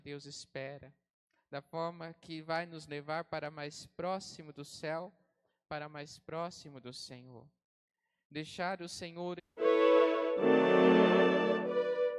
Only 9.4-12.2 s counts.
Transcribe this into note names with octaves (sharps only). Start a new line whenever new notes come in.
E4 A4 B4 C#5
D#3 F#3 A3 C4 D5 A5
B4 D5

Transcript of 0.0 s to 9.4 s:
Deus espera, da forma que vai nos levar para mais próximo do céu, para mais próximo do Senhor. Deixar o Senhor